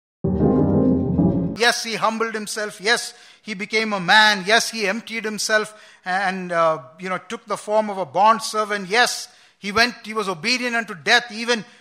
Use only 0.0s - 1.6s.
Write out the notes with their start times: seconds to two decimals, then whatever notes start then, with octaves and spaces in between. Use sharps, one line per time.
0.24 D#2
0.40 D#3 G#3 C4 F4
0.56 G2
0.70 D#3 G#3 C4
0.86 F1
1.02 F2 C3
1.18 A1
1.32 F3